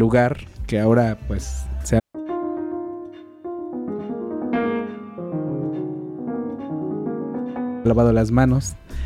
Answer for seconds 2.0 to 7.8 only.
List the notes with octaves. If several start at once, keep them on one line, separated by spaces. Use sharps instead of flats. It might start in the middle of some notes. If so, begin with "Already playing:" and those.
D#4
F4
D#4
D#4
F4
D#4
F4
D#4
B3
G#3
G#3
A#3
F4
D#4
B3
A#3
G#3
F3
D#3
C#3
D#3
F#3
B3
A#3
B3
C#4
C#4
D#3
F#3
G#3
A#3
C#4
B3
B3